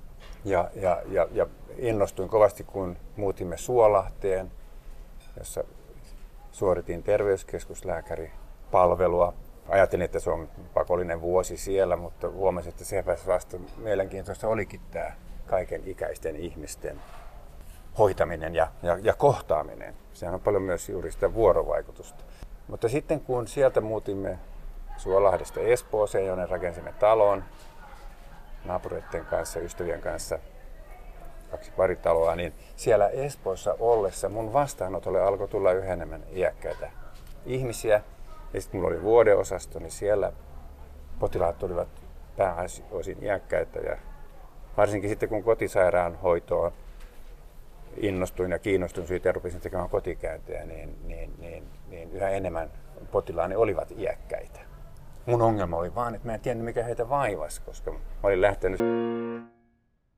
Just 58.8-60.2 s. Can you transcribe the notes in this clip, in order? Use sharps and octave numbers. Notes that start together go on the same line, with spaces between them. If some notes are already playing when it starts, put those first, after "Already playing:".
Already playing: A#2 A#3 F4 C#5